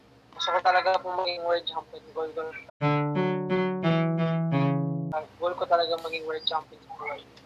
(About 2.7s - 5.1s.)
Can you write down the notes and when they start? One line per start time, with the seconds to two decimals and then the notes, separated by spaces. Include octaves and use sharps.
2.82 D3
3.15 F#3
3.50 F#3
3.83 E3
4.18 E3
4.52 C#3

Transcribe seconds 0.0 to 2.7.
Gusto ko talaga po maging world champion. Goal ko,